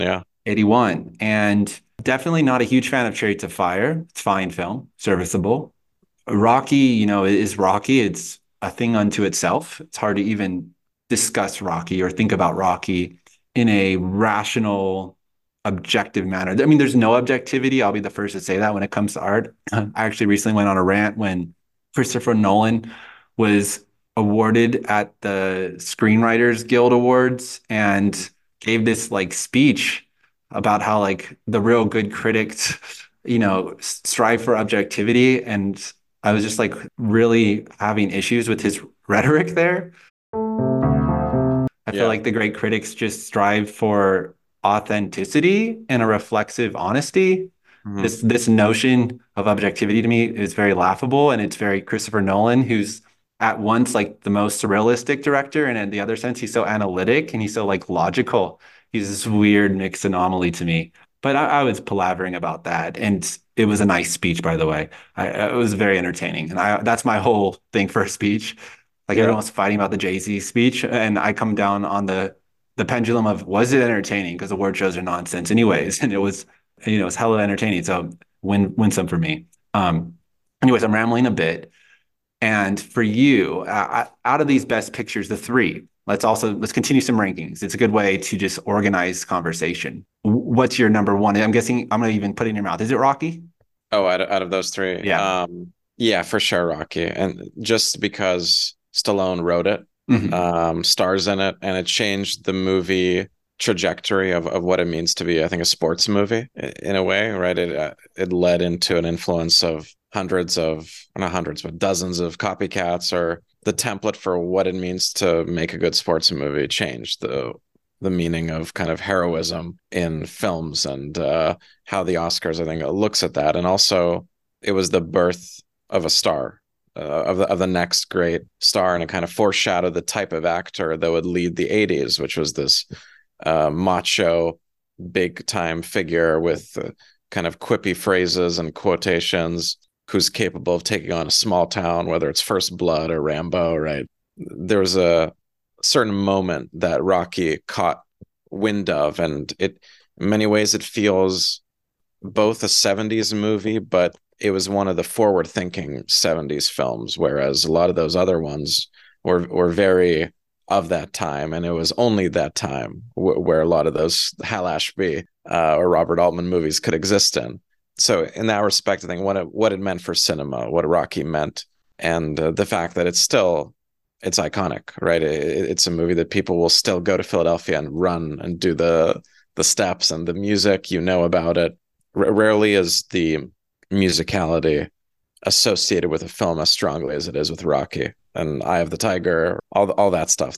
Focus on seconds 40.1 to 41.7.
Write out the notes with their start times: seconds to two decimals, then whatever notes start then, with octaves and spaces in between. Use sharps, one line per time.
40.33 A3
40.59 C3
40.83 D2
41.08 F3
41.33 C3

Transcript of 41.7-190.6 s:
I yeah. feel like the great critics just strive for authenticity and a reflexive honesty. Mm-hmm. This this notion of objectivity to me is very laughable, and it's very Christopher Nolan, who's at once like the most surrealistic director, and in the other sense, he's so analytic and he's so like logical. He's this weird mixed anomaly to me. But I, I was palavering about that, and it was a nice speech, by the way. I, it was very entertaining, and I that's my whole thing for a speech. Like yeah. everyone's fighting about the Jay Z speech, and I come down on the the pendulum of was it entertaining because the award shows are nonsense anyways and it was you know it it's hella entertaining so win win some for me um anyways i'm rambling a bit and for you uh, out of these best pictures the three let's also let's continue some rankings it's a good way to just organize conversation what's your number one? I'm guessing i'm gonna even put it in your mouth. Is it rocky? Oh out of, out of those three. Yeah. Um yeah for sure rocky. And just because stallone wrote it mm-hmm. um, stars in it, and it changed the movie trajectory of, of what it means to be, I think, a sports movie in a way, right? It uh, it led into an influence of hundreds of not hundreds, but dozens of copycats, or the template for what it means to make a good sports movie changed the the meaning of kind of heroism in films and uh, how the Oscars, I think, looks at that, and also it was the birth of a star uh, of the of the next great star, and it kind of foreshadowed the type of actor that would lead the '80s, which was this uh, macho, big time figure with uh, kind of quippy phrases and quotations, who's capable of taking on a small town, whether it's First Blood or Rambo. Right? There was a certain moment that Rocky caught wind of, and it in many ways it feels both a 70s movie but it was one of the forward thinking 70s films whereas a lot of those other ones were were very of that time and it was only that time w- where a lot of those Hal Ashby uh, or Robert Altman movies could exist in. So in that respect I think what it, what it meant for cinema what Rocky meant and uh, the fact that it's still it's iconic right it, it's a movie that people will still go to Philadelphia and run and do the the steps and the music you know about it R- rarely is the musicality associated with a film as strongly as it is with Rocky and Eye of the Tiger, all all that stuff.